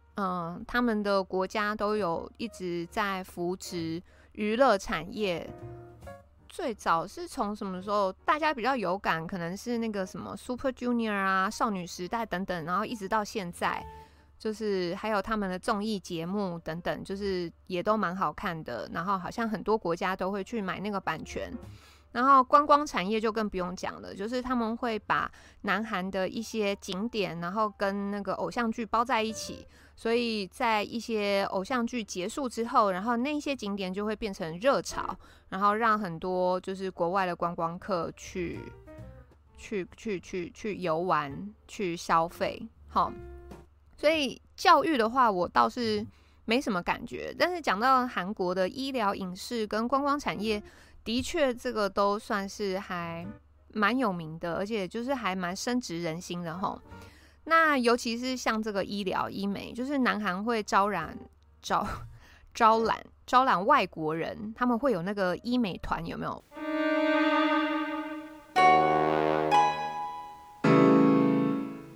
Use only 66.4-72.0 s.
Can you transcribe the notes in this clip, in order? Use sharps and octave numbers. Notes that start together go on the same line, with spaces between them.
D4 D#4
D#2 F#4 C#5
G#5 B5
C#3 E3 G3 A3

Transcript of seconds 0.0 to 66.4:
嗯、他们的国家都有一直在扶持娱乐产业。最早是从什么时候大家比较有感？可能是那个什么 Super Junior 啊、少女时代等等，然后一直到现在，就是还有他们的综艺节目等等，就是也都蛮好看的。然后好像很多国家都会去买那个版权。然后观光产业就更不用讲了，就是他们会把南韩的一些景点，然后跟那个偶像剧包在一起，所以在一些偶像剧结束之后，然后那些景点就会变成热潮，然后让很多就是国外的观光客去去去去去游玩、去消费。好，所以教育的话，我倒是没什么感觉，但是讲到韩国的医疗、影视跟观光产业。的确，这个都算是还蛮有名的，而且就是还蛮深植人心的吼。那尤其是像这个医疗医美，就是南韩会招揽招招揽招揽外国人，他们会有那个医美团，有没有？